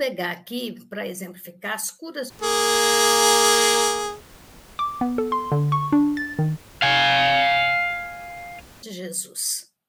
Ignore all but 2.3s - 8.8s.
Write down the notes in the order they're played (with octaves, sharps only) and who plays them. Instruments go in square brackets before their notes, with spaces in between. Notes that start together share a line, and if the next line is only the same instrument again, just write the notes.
[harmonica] A#3 G#4
[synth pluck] D6
B3
A4
C6
D3
C#6
D4
A6
D#3
[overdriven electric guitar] F5 G#5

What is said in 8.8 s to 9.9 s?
de Jesus,